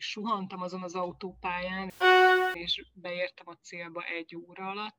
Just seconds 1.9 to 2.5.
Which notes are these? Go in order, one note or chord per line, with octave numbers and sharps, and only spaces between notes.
F#4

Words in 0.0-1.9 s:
suhantam azon az autópályán,